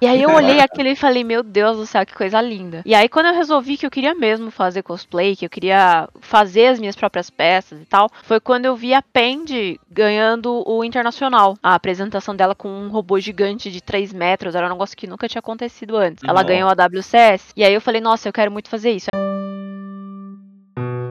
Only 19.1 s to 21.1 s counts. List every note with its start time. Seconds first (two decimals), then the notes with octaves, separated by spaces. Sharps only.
19.13 G3 D5
20.77 B2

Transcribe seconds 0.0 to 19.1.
E aí eu olhei aquilo e falei, meu Deus do céu, que coisa linda. E aí quando eu resolvi que eu queria mesmo fazer cosplay, que eu queria fazer as minhas próprias peças e tal, foi quando eu vi a Pendi ganhando o Internacional. A apresentação dela com um robô gigante de 3 metros, era um negócio que nunca tinha acontecido antes. Ela Nossa. ganhou a WCS. E aí eu falei, nossa, eu quero muito fazer isso.